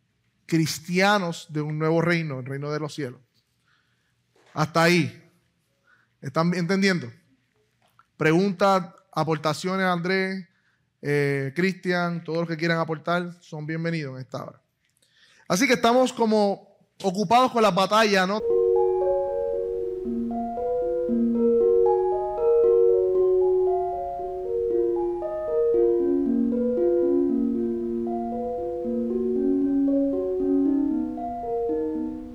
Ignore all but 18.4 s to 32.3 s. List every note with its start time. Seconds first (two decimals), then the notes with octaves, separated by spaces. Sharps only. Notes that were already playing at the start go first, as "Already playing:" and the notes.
Already playing: A#4
18.50 F#4
18.76 G#5
19.01 C#5
19.27 A#4
19.53 F#4
19.79 F4
20.05 A#3
20.31 F5
20.57 B4
20.82 F4
21.08 A#3
21.35 A#4
21.61 F#4
21.86 G#5
22.12 D#5
22.38 A#4
22.64 F#4
22.89 C#5
23.15 F#4
23.41 G#5
23.67 F5
23.92 C#5
24.19 F#4
24.45 A#4
24.70 F4
24.96 G#5
25.22 D#5
25.48 A#4
25.74 F4
26.00 C#4
26.26 A#3
26.52 B4
26.77 F4
27.03 C#4
27.29 A#3
27.55 F4
27.81 A#3
28.07 F5
28.32 B4
28.58 F4
28.85 A#3
29.10 F#4
29.36 C#4
29.62 C#4
29.88 C#5
30.13 F#4
30.40 C#4
30.66 D#4
30.91 B3
31.17 F5
31.43 A#4
31.69 D#4
31.95 B3